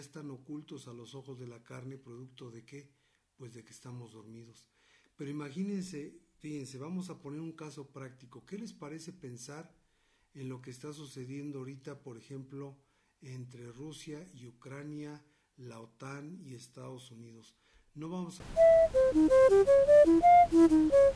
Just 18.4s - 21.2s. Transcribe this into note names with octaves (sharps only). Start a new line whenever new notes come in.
E5
C5
D#4
C5
G4
C#5
D5
E4
F5
E4
D#4
C#5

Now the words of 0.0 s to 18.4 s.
están ocultos a los ojos de la carne, producto de qué? Pues de que estamos dormidos. Pero imagínense, fíjense, vamos a poner un caso práctico. ¿Qué les parece pensar en lo que está sucediendo ahorita, por ejemplo, entre Rusia y Ucrania, la OTAN y Estados Unidos? No vamos